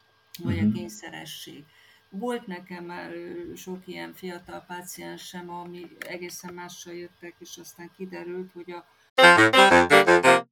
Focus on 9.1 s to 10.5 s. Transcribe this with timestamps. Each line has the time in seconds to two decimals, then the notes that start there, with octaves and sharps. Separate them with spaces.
9.19 F3 C4
9.37 A2
9.54 G3 C4
9.71 F2
9.89 D3 G3 A#3
10.07 F2
10.24 C3 F3 A#3